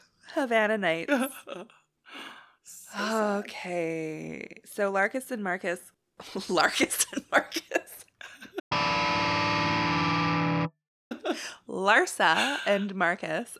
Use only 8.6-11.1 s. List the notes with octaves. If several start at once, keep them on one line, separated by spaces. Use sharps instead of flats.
E3 D4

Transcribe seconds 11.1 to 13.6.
Larsa and Marcus.